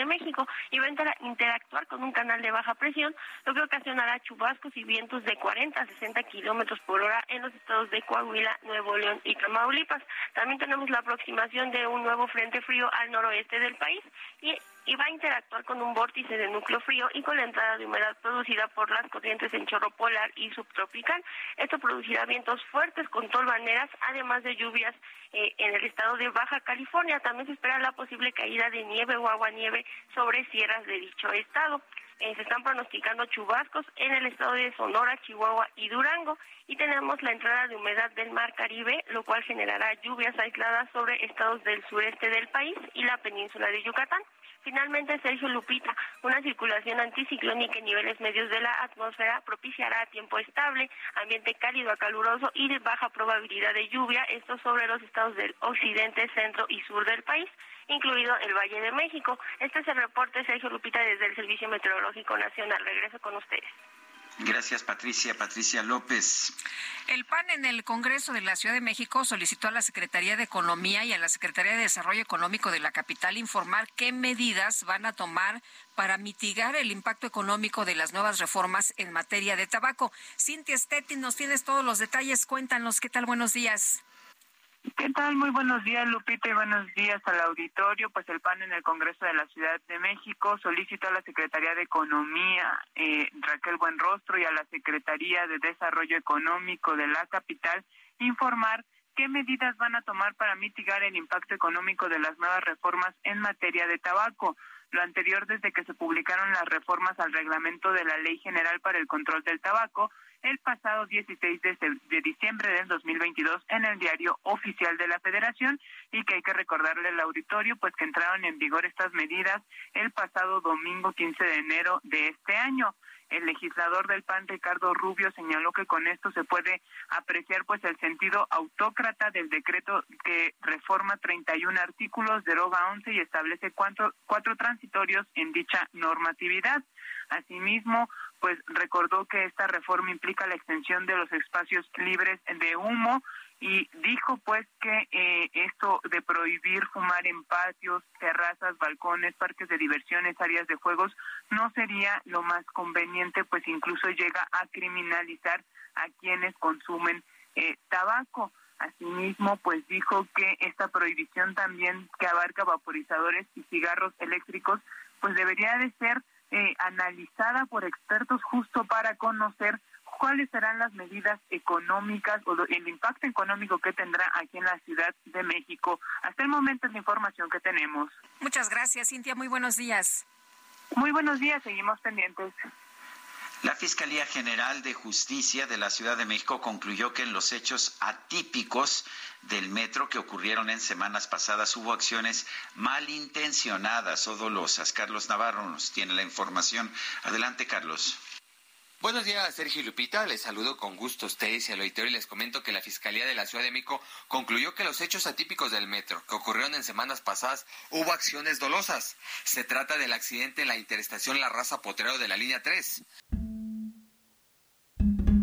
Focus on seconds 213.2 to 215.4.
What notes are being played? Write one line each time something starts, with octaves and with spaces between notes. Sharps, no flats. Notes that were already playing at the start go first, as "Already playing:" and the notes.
A3
G#3
F#3
G#3